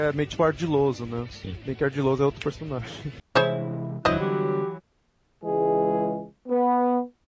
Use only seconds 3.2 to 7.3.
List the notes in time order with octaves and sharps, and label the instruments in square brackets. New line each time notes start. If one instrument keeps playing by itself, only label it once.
[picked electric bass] C3 E3 G#3 [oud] E4 [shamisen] G#4 C5 C#5
[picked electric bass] F1 D#2 D3 [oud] E3 F#3 [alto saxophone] E4 [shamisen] C5 D#5
[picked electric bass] D3 G3 [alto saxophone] G4
[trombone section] C#2 E3 G#3 G#4
B3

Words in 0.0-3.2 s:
é, meio tipo ardiloso, né? Sim. Bem que ardiloso é outro personagem.